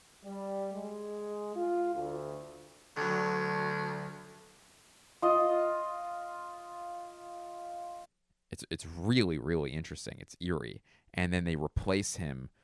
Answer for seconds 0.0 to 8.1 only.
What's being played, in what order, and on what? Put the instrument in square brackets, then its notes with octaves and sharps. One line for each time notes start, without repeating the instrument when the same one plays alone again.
[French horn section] G3
G#3
F4
D2
[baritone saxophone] D2 [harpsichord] D3 F#3
[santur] F4 D#5